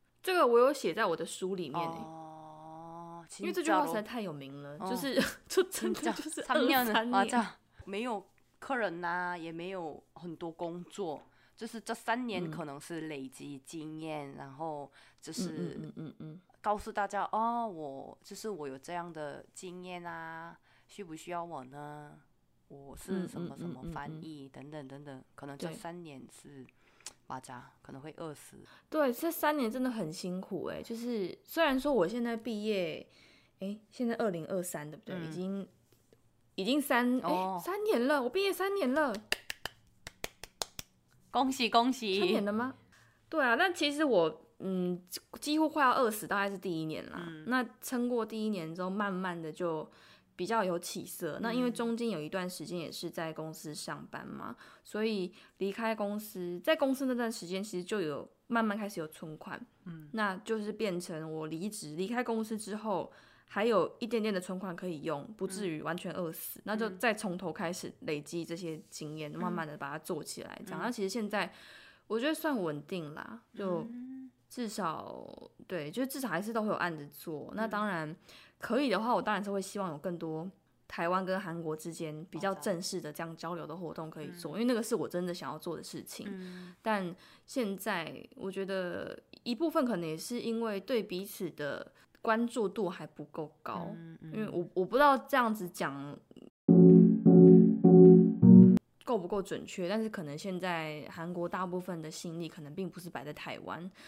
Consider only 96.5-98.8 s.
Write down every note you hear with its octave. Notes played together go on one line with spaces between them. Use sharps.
F3 A3 C#4 F#4
F3 A3 C#4 F#4
F3 A3 C#4 F#4
A#2 F#3 A#3